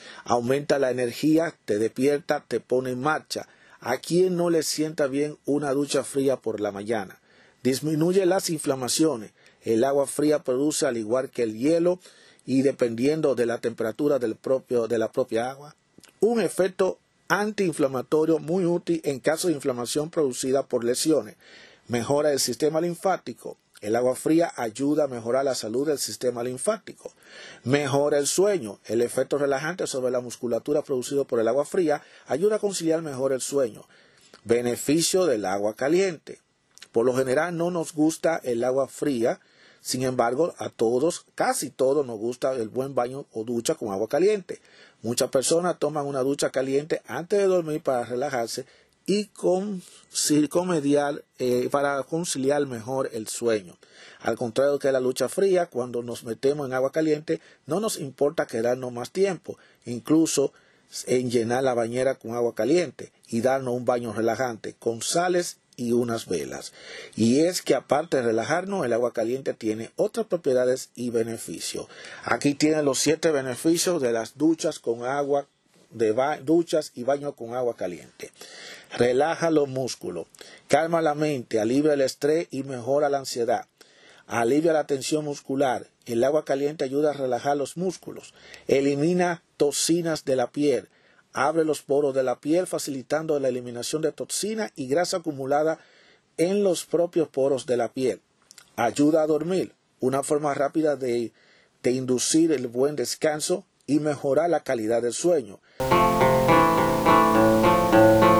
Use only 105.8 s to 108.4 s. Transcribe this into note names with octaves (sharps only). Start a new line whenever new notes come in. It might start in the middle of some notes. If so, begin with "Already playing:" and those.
Already playing: C3
F3 A3
C3
E3 A3 D4
C3
E3 A3 D4
A2
F3 A3
A2
F3 A3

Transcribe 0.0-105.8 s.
Aumenta la energía, te despierta, te pone en marcha. ¿A quien no le sienta bien una ducha fría por la mañana? Disminuye las inflamaciones. El agua fría produce, al igual que el hielo, y dependiendo de la temperatura del propio, de la propia agua, un efecto antiinflamatorio muy útil en caso de inflamación producida por lesiones. Mejora el sistema linfático. El agua fría ayuda a mejorar la salud del sistema linfático. Mejora el sueño. El efecto relajante sobre la musculatura producido por el agua fría ayuda a conciliar mejor el sueño. Beneficio del agua caliente. Por lo general no nos gusta el agua fría sin embargo, a todos, casi todos nos gusta el buen baño o ducha con agua caliente. Muchas personas toman una ducha caliente antes de dormir para relajarse y eh, para conciliar mejor el sueño. Al contrario que la ducha fría, cuando nos metemos en agua caliente, no nos importa quedarnos más tiempo, incluso en llenar la bañera con agua caliente y darnos un baño relajante con sales y unas velas. Y es que aparte de relajarnos, el agua caliente tiene otras propiedades y beneficios. Aquí tienen los siete beneficios de las duchas con agua, de duchas y baños con agua caliente. Relaja los músculos, calma la mente, alivia el estrés y mejora la ansiedad. Alivia la tensión muscular. El agua caliente ayuda a relajar los músculos. Elimina toxinas de la piel Abre los poros de la piel facilitando la eliminación de toxina y grasa acumulada en los propios poros de la piel. Ayuda a dormir, una forma rápida de, inducir el buen descanso y mejorar la calidad del sueño.